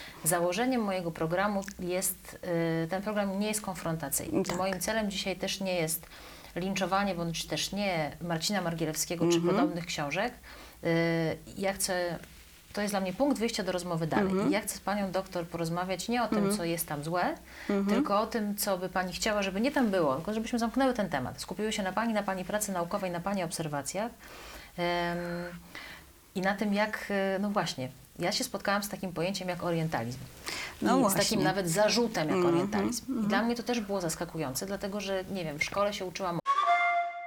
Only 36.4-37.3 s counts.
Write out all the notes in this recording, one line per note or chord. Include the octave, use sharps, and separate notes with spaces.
C#6
D6
F5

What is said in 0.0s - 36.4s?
założeniem mojego programu jest, y, ten program nie jest konfrontacyjny. Tak. Moim celem dzisiaj też nie jest linczowanie, bądź też nie Marcina Margielewskiego, czy Mhm. podobnych książek. Y, Ja chcę to jest dla mnie punkt wyjścia do rozmowy dalej. Mhm. I ja chcę z panią doktor porozmawiać nie o tym, co jest tam złe, tylko o tym, co by pani chciała, żeby nie tam było, tylko żebyśmy zamknęły ten temat. Skupiły się na pani, na pani pracy naukowej, na pani obserwacjach. Em, I na tym, jak, e, no właśnie, ja się spotkałam z takim pojęciem jak orientalizm. No I z właśnie. takim nawet zarzutem jak Mhm, orientalizm. I dla mnie to też było zaskakujące, dlatego że, nie wiem, w szkole się uczyłam